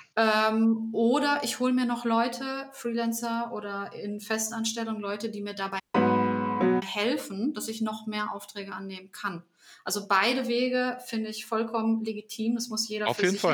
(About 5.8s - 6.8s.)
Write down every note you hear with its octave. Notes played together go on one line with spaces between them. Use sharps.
G#2 F#3 B3 B4 B5
B2 F#3 B3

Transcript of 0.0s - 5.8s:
Ähm, oder ich hole mir noch Leute, Freelancer oder in Festanstellung Leute, die mir dabei